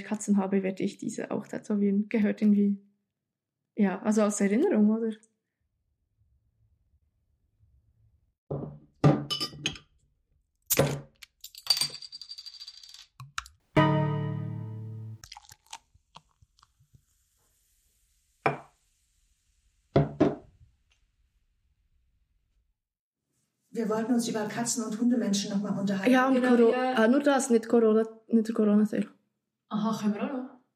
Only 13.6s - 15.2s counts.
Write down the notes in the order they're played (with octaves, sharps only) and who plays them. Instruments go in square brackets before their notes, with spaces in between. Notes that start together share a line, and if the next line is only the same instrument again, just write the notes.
[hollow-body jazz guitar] A2 A4 [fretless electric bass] D3 F#3 [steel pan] D#4 D#5 B5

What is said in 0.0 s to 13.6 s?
Katzen habe, werde ich diese auch tätowieren. Gehört irgendwie, ja, also als Erinnerung, oder?